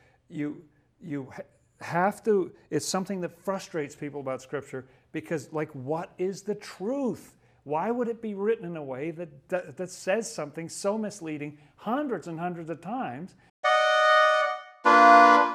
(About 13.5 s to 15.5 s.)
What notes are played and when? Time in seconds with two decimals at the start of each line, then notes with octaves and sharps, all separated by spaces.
13.64 D5 D#5 F#5
14.85 A#3 D4 F4 B4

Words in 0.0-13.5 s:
you you have to. It's something that frustrates people about Scripture because, like, what is the truth? Why would it be written in a way that, that that says something so misleading hundreds and hundreds of times?